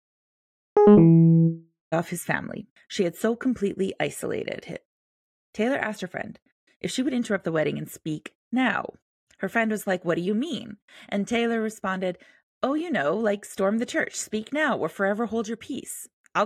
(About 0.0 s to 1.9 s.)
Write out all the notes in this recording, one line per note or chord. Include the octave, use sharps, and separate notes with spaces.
G#4
G#3
E3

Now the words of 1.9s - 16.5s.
off his family. She had so completely isolated him. Taylor asked her friend, if she would interrupt the wedding and speak now. Her friend was like, What do you mean? And Taylor responded, Oh, you know, like storm the church, speak now, or forever hold your peace. I'll